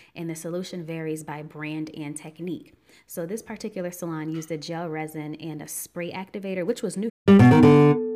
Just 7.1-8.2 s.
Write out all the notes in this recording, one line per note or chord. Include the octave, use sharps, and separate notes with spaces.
G3
B2
D#3
D3